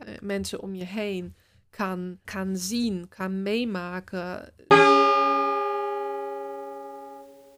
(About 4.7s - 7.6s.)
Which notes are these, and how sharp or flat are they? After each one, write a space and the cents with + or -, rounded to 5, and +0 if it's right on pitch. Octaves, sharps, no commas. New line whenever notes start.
C#4 +0 G#4 -45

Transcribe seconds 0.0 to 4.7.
uh, mensen om je heen kan, kan zien, kan meemaken,